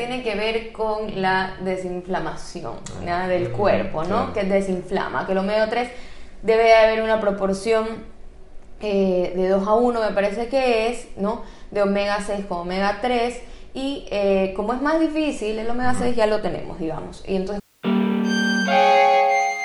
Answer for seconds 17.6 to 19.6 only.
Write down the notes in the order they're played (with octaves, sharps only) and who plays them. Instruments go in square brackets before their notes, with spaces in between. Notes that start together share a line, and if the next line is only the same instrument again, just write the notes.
[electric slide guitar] G3 A#3
[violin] G6
[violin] G#4 C#5 [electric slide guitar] F5 G5
[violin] C7